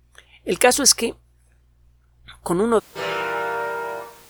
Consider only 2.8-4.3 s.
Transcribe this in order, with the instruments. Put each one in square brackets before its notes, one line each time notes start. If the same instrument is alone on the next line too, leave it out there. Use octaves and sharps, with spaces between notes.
[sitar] A#2 E3 G3 [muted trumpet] A#4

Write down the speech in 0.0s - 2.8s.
El caso es que con uno